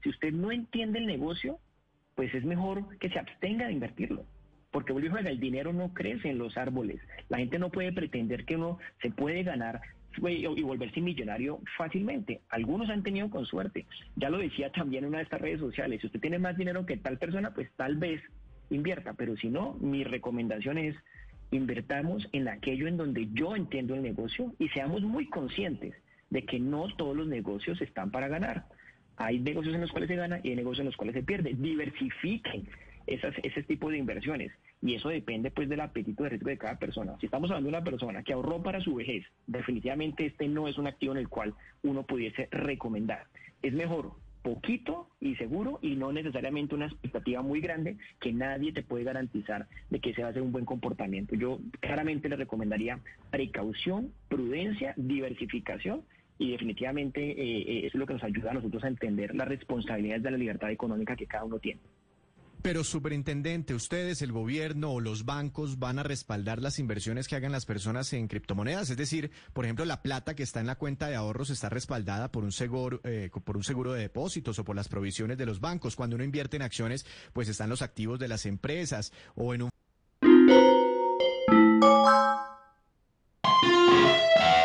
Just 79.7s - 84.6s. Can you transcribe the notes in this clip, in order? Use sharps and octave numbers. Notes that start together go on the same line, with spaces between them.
C4 D#4 F4
F#4 B4 C5 A#5
C5
A3 E4
C#5 G#5 D6
G#5 C6 E6 G6
C6
F4
F4 G#4
E5
E5 F#5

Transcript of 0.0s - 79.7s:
Si usted no entiende el negocio, pues es mejor que se abstenga de invertirlo porque el dinero no crece en los árboles. La gente no puede pretender que uno se puede ganar y volverse millonario fácilmente. Algunos han tenido con suerte. Ya lo decía también en una de estas redes sociales. Si usted tiene más dinero que tal persona, pues tal vez invierta. Pero si no, mi recomendación es invertamos en aquello en donde yo entiendo el negocio y seamos muy conscientes de que no todos los negocios están para ganar. Hay negocios en los cuales se gana y hay negocios en los cuales se pierde. Diversifiquen esas, ese tipo de inversiones. Y eso depende pues del apetito de riesgo de cada persona. Si estamos hablando de una persona que ahorró para su vejez, definitivamente este no es un activo en el cual uno pudiese recomendar. Es mejor poquito y seguro y no necesariamente una expectativa muy grande que nadie te puede garantizar de que se va a hacer un buen comportamiento. Yo claramente le recomendaría precaución, prudencia, diversificación y definitivamente eh, eh, es lo que nos ayuda a nosotros a entender las responsabilidades de la libertad económica que cada uno tiene. Pero, superintendente, ¿ustedes, el gobierno o los bancos van a respaldar las inversiones que hagan las personas en criptomonedas? Es decir, por ejemplo, la plata que está en la cuenta de ahorros está respaldada por un seguro, eh, por un seguro de depósitos o por las provisiones de los bancos. Cuando uno invierte en acciones, pues están los activos de las empresas o en un